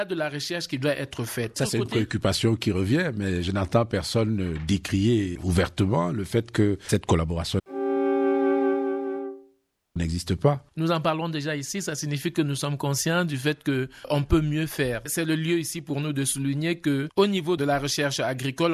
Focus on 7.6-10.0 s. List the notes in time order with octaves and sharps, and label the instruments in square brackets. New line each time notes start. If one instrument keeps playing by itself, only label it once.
[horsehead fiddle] C#4 G4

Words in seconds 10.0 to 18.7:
n'existe pas. Nous en parlons déjà ici, ça signifie que nous sommes conscients du fait que on peut mieux faire. C'est le lieu ici pour nous de souligner que au niveau de la recherche agricole,